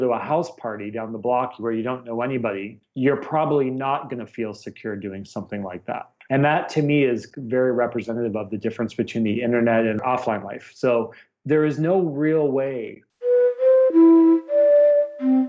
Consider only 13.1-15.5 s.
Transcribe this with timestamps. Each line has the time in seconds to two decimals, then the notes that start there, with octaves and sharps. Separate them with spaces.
13.23 B4
13.59 C5
13.93 E4
14.49 D5
15.20 C4